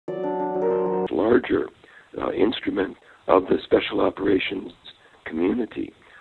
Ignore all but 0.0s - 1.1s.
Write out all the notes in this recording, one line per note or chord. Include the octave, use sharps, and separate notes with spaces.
F#3 D5
D4
D4
F#3
A#4
D4 C5
F#3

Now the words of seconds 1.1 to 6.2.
larger uh, instrument of the special operations community.